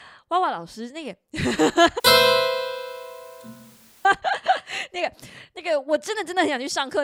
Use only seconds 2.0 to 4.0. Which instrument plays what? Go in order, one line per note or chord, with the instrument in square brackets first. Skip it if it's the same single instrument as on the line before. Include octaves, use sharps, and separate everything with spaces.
[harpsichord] B4 C5 E5